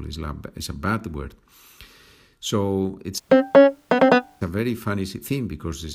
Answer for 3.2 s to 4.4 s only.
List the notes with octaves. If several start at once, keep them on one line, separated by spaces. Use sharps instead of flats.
C4
C#4
B3
C4
B3